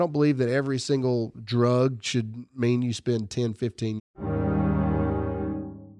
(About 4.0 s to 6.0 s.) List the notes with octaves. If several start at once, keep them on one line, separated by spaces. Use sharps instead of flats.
D#2 G#2 D#3 G3 C#4